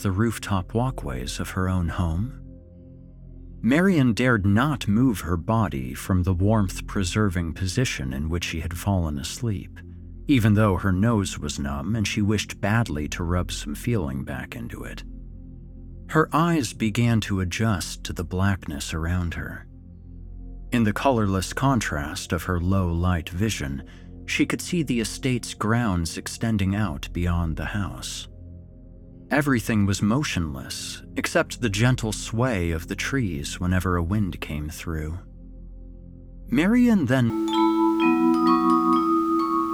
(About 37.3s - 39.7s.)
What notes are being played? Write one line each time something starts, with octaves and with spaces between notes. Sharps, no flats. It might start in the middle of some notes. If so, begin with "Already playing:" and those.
Already playing: A3 E4
A5
A3 E4 B5
F#3 B3 E4
D#6
F#3 B3 E4 C#6
D#6
A3 E4 D#6
A3 E4 C#6